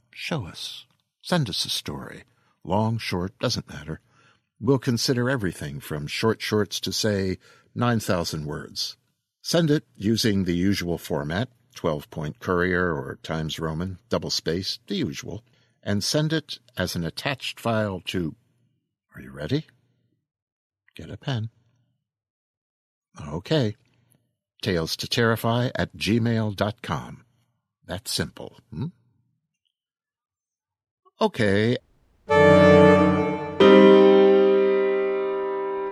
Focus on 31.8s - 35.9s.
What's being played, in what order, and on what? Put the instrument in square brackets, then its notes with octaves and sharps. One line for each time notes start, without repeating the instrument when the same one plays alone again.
[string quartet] F#2 D3 D#3 [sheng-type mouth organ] A4 D5
[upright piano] G3 C4 D#4 G7